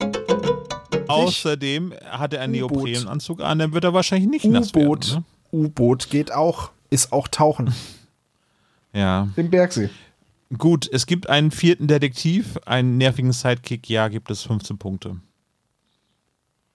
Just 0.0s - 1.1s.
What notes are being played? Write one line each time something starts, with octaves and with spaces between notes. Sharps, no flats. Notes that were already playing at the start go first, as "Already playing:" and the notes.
G#2 C#4 F5
F#4 A4 C5 A5
F#2 F3 G#3 B4 C5 F#5
B1 D3 A#4 B4
D5 F#5 B5
D3 F#3 C#4 D#4 A#4